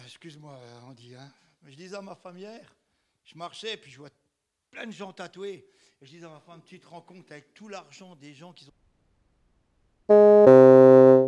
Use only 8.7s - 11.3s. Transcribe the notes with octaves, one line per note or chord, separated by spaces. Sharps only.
G#3
C3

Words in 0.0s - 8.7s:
Excuse-moi, Andy. Hein. Je disais à ma femme hier, je marchais, puis je vois plein de gens tatoués. Je disais à ma femme, tu te rends compte, avec tout l'argent des gens qu'ils